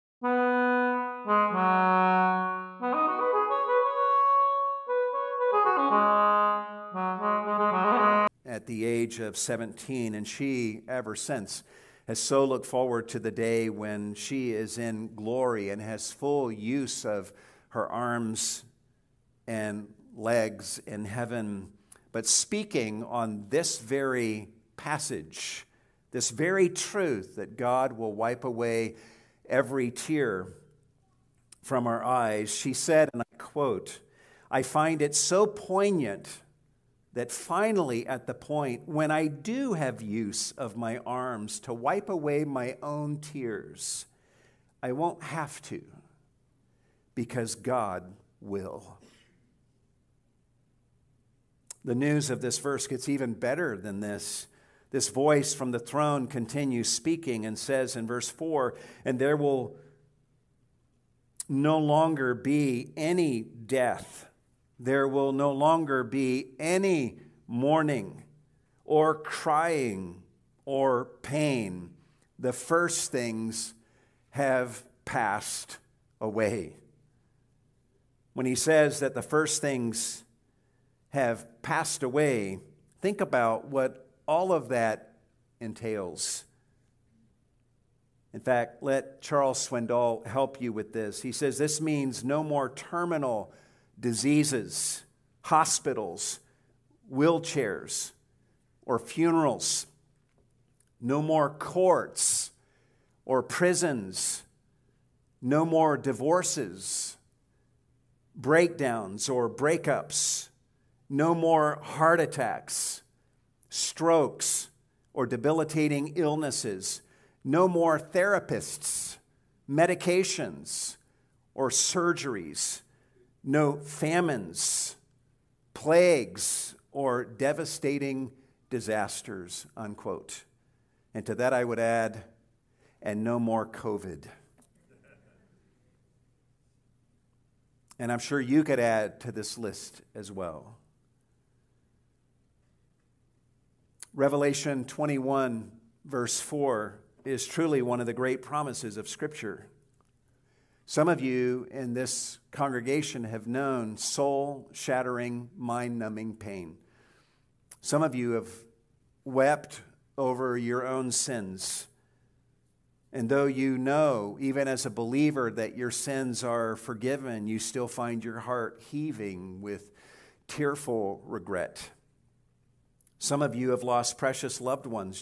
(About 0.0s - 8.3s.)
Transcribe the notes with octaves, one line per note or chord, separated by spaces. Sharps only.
B3
G#3
F#3
B3
D#4
F#4
B4
G#4
C#5
B4
C#5
B4
C#5
B4
G#4
F#4
C#4
G#3
F#3
G#3
G#3
G#3
F#3
G#3
B3
G#3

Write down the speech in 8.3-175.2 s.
at the age of 17, and she, ever since, has so looked forward to the day when she is in glory and has full use of her arms and legs in heaven. But speaking on this very passage, this very truth that God will wipe away every tear from our eyes, she said, and I quote, I find it so poignant that finally, at the point when I do have use of my arms to wipe away my own tears, I won't have to because God will. The news of this verse gets even better than this. This voice from the throne continues speaking and says in verse 4 And there will no longer be any death there will no longer be any mourning or crying or pain. The first things have passed away. When he says that the first things have passed away, think about what all of that entails. In fact, let Charles Swindoll help you with this. He says this means no more terminal diseases, hospitals, wheelchairs, or funerals. No more courts or prisons. No more divorces, breakdowns, or breakups. No more heart attacks, strokes, or debilitating illnesses. No more therapists, medications, or surgeries no famines, plagues, or devastating disasters, unquote. And to that I would add, and no more COVID. And I'm sure you could add to this list as well. Revelation 21, verse 4, is truly one of the great promises of Scripture. Some of you in this congregation have known soul shattering, mind numbing pain. Some of you have wept over your own sins. And though you know, even as a believer, that your sins are forgiven, you still find your heart heaving with tearful regret. Some of you have lost precious loved ones